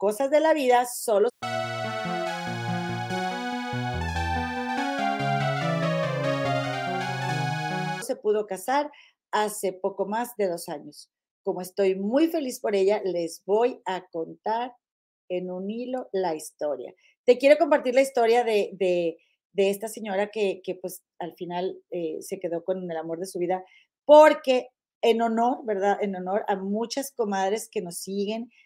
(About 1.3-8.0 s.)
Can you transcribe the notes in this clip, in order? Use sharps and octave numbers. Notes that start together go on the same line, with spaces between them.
A#2 E5 F#5
A#2
A3
F3
F3 F#5 G#5
A#2
F3
A#2
F#3 F#5 G#5
B3
B3
B2
E2
A5
G#5
E2 G5 A5
B3
B3
G5
C#4 F#5 G#5
G#3 F5 G5
C#3 F5 G5
C#3 E5 F#5
F5
E3 D5 E5
E3 C#5 D#5
C#3 C5 D5
C#4 C#5 D#5
C3 D#5 F5
F5
C3 F#5
F5 G5
F#3
F#5 G#5
C3
A5
D#3 F#5 G#5
D#3
F#3